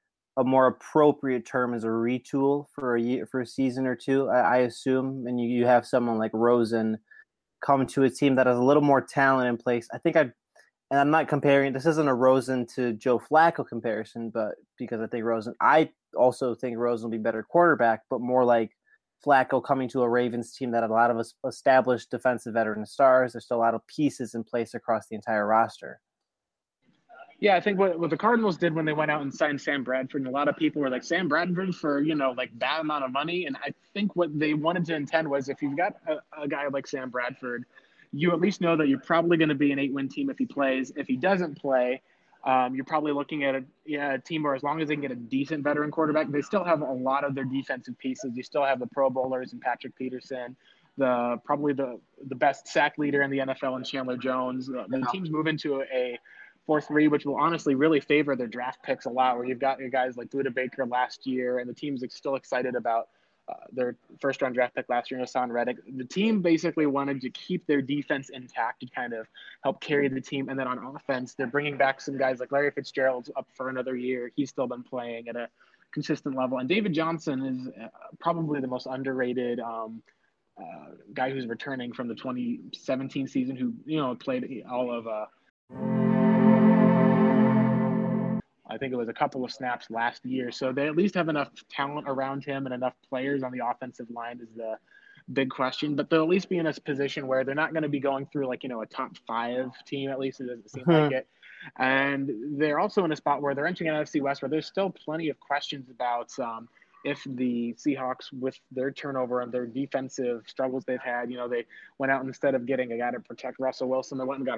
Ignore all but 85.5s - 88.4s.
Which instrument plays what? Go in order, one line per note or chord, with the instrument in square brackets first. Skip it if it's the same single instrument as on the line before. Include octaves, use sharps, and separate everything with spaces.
[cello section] C3 F3 A3